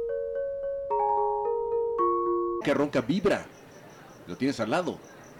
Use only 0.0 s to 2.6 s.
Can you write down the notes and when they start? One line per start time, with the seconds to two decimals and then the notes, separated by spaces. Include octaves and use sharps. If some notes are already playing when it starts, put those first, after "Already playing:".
Already playing: A#4
0.09 C#5
0.35 C#5
0.63 C#5
0.90 G#4 A#5
0.99 G#5
1.09 A#5
1.17 G#4
1.45 A#4
1.72 A#4
1.99 F4 C#6
2.26 F4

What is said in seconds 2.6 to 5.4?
que ronca vibra. Lo tienes al lado.